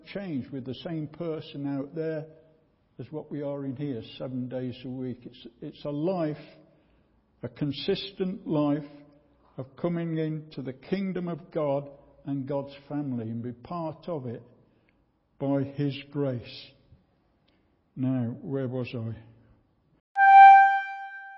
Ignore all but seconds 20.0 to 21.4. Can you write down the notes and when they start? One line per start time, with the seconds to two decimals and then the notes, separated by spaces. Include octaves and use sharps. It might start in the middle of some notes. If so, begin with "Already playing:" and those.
20.18 G5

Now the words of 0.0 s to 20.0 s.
change. We're the same person out there as what we are in here seven days a week. It's, it's a life, a consistent life of coming into the kingdom of God and God's family and be part of it by His grace. Now, where was I?